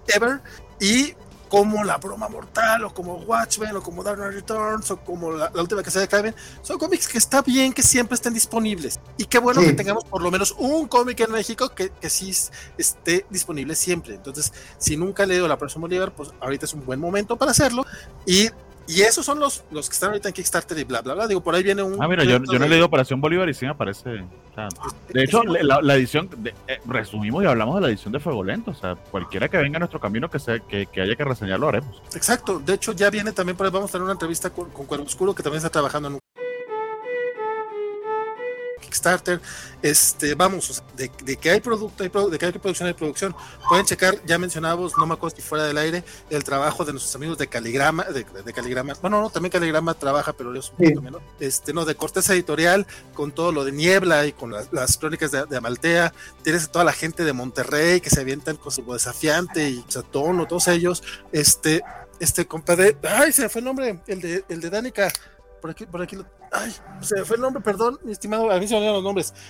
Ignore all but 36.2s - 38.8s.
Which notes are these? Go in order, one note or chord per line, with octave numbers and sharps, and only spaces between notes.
B4
A4
B4
A4
G#4
A4
B4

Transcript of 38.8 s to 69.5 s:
Kickstarter. Este, vamos, o sea, de, de, que hay producto, hay produ de que hay producción, hay producción. Pueden checar, ya mencionábamos, no me acuerdo si fuera del aire, el trabajo de nuestros amigos de Caligrama. De, de Caligrama. Bueno, no, también Caligrama trabaja, pero es un poquito sí. menos. Este, no, de Corteza Editorial, con todo lo de Niebla y con las, las crónicas de, de, Amaltea, tienes toda la gente de Monterrey que se avientan con su desafiante y Satono, todos ellos, este, este compadre, ay, se me fue el nombre, el de, el de Danica, por aquí, por aquí, ay, se me fue el nombre, perdón, mi estimado, a mí se me olvidan los nombres,